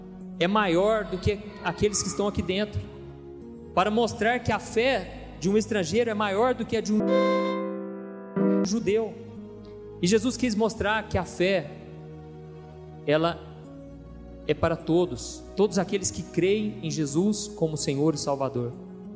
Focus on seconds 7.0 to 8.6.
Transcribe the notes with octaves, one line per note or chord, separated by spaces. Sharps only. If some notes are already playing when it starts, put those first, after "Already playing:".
Already playing: G3 B3 E4
C5
G3 B3 D#4